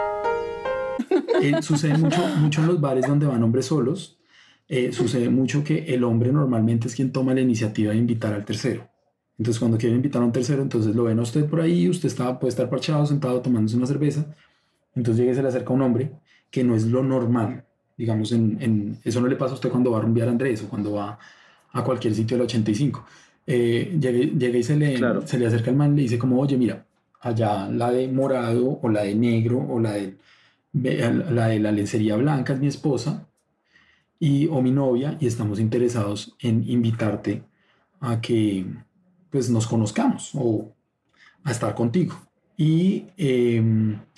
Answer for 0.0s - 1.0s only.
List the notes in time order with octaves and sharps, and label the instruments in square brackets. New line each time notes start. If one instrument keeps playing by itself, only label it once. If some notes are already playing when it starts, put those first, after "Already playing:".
Already playing: [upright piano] G#4 [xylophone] D#5 A#5 F6
[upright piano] A#4
C5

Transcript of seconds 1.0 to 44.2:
Eh, sucede mucho, mucho en los bares donde van hombres solos. eh, sucede mucho que el hombre normalmente es quien toma la iniciativa de invitar al tercero. Entonces, cuando quieren invitar a un tercero, entonces lo ven a usted por ahí, usted está, puede estar parchado, sentado, tomándose una cerveza. Entonces llega y se le acerca un hombre que no es lo normal. Digamos, en, en- eso no le pasa a usted cuando va a rumbear a Andrés o cuando va a cualquier sitio del 85. Eh, llega, llega y se le, Claro. se le acerca el man le dice como, oye, mira, allá la de morado o la de negro o la de, la de la lencería blanca es mi esposa y, o mi novia y estamos interesados en invitarte a que pues nos conozcamos o a estar contigo. Y eh,